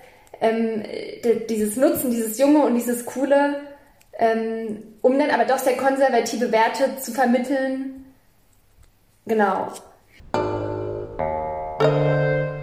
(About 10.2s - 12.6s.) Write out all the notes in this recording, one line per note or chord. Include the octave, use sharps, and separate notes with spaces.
G#1 D4
D#2
D3 A4 A#4 C5 D#5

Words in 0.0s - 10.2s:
ähm, dieses Nutzen, dieses Junge und dieses Coole, ähm, um dann aber doch sehr konservative Werte zu vermitteln. Genau.